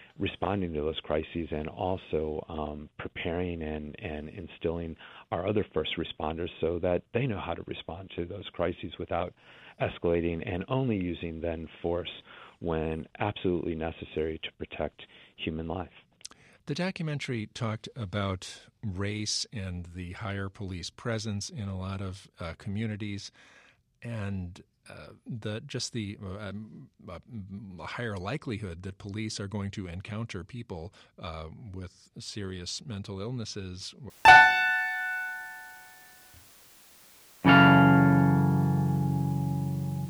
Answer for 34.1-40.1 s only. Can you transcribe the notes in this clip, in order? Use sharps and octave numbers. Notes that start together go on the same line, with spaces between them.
F#5 A5
F#2 C#3 E3 A4 F5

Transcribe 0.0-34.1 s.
responding to those crises and also um, preparing and, and instilling our other first responders so that they know how to respond to those crises without escalating and only using then force when absolutely necessary to protect human life. The documentary talked about race and the higher police presence in a lot of uh, communities, and uh, the just the uh, um, uh, higher likelihood that police are going to encounter people uh, with serious mental illnesses